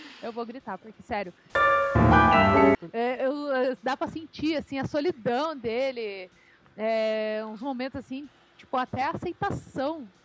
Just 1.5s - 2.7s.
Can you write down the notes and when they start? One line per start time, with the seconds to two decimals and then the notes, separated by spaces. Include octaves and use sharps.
1.55 C#5 D6 F6 A6
1.95 D#2 A2 E3 F3
2.11 G5 G#5 B5 D6 F#6 G6
2.31 G2 E5 E6 B6 E7 F7
2.52 G3 C#4 G#4 A5 C#7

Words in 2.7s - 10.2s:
é, eu, é, dá pra sentir, assim, a solidão dele, é, uns momentos, assim, tipo, até a aceitação